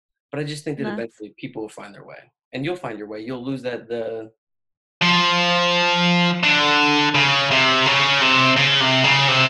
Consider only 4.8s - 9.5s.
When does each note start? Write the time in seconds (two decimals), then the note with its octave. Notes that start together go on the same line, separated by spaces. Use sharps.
5.02 F3
6.44 D3
7.15 C#3
7.51 C3
7.86 C#3
8.21 C3
8.56 C#3
8.80 C3
9.04 C#3
9.28 C3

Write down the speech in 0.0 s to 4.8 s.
But I just think that eventually people will find their way and you'll find your way. You'll lose that the